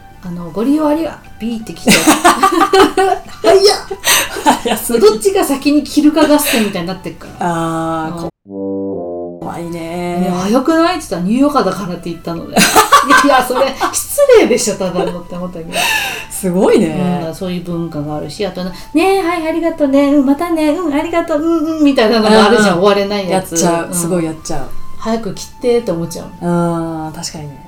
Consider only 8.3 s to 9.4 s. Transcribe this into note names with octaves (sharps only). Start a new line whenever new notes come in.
G2
F2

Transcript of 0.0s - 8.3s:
あのご利用ありがビーって来て。早っどっちが先に切るか合戦みたいになってるから。あーうん。